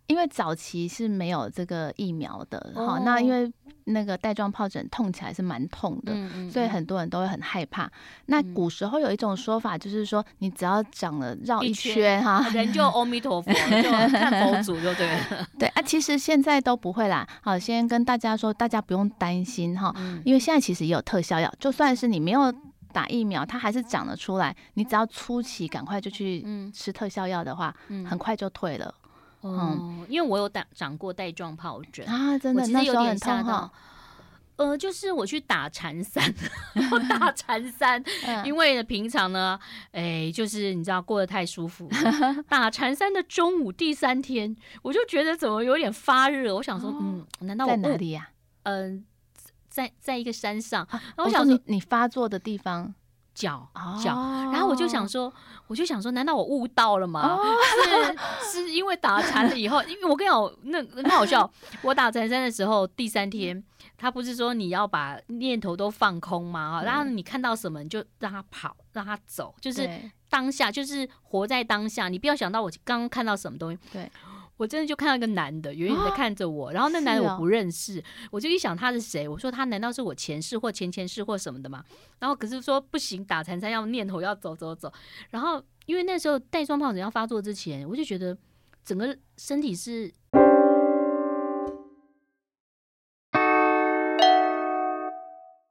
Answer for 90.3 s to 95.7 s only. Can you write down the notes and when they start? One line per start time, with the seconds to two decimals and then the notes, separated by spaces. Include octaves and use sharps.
90.34 C#4 D4 G4 C5
93.35 D#4 F#4 A4
94.19 E5 F#5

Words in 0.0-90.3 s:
因为早期是没有这个疫苗的，好，那因为那个带状疱疹痛起来是蛮痛的，所以很多人都会很害怕。那古时候有一种说法，就是说你只要长了绕一圈哈，人就阿弥陀佛，就 看佛祖就对了。对啊，其实现在都不会啦。好，先跟大家说，大家不用担心哈，因为现在其实也有特效药，就算是你没有打疫苗，它还是长得出来。你只要初期赶快就去吃特效药的话，很快就退了。哦，因为我有打长过带状疱疹啊，真的，其实有点吓到。呃，就是我去打禅三，我打禅三，因为呢平常呢，哎，就是你知道过得太舒服，打禅三的中午第三天，我就觉得怎么有点发热，我想说，嗯，难道我在哪里呀？嗯，在在一个山上，我想说你发作的地方。脚脚，然后我就想说，我就想说，难道我悟到了吗？是是因为打禅了以后，因为我跟你讲，那很好笑。我打禅山的时候，第三天，他不是说你要把念头都放空吗？然后你看到什么，你就让他跑，让他走，就是当下，就是活在当下。你不要想到我刚刚看到什么东西。对。我真的就看到一个男的远远的看着我，然后那男的我不认识，我就一想他是谁？我说他难道是我前世或前前世或什么的吗？然后可是说不行，打残三要念头要走走走。然后因为那时候带状疱疹要发作之前，我就觉得整个身体是